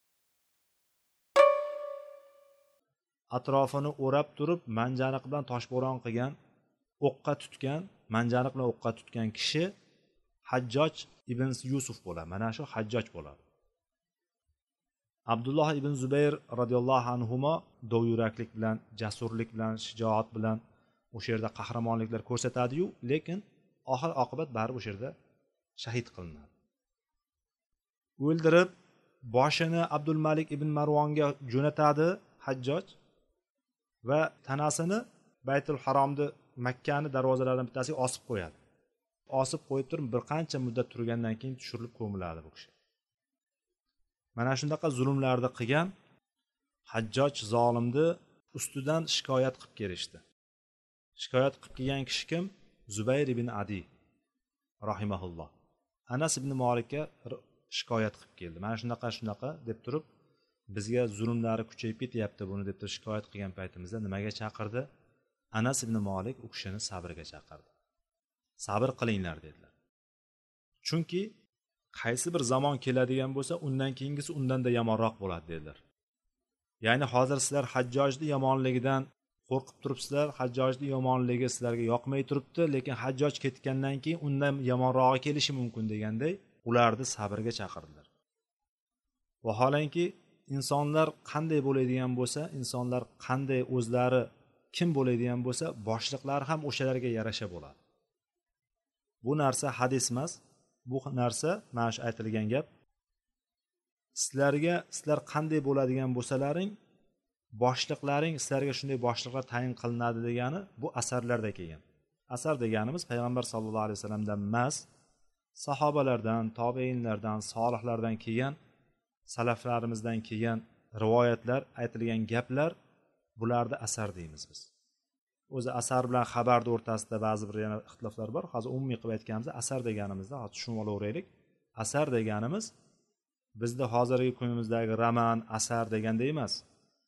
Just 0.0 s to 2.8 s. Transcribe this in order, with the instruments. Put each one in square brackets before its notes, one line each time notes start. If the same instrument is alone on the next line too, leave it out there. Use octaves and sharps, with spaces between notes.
[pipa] C#5 D5